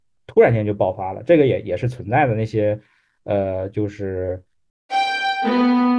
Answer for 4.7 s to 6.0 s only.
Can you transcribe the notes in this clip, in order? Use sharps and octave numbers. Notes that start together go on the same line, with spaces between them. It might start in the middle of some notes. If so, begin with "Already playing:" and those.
G5
B3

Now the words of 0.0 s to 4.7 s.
突然间就爆发了。这个也也是存在的那些呃，就是